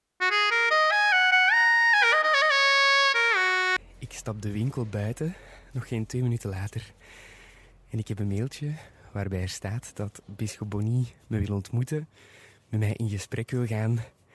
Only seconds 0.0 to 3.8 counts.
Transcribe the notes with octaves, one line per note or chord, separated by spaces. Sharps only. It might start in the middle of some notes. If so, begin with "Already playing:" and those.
F#4
G#4
A#4
D#5
G#5
F#5
F#5
A#5
G#5
A#4
D#5
D#5
C#5
D#5
C#5
A#4
F#4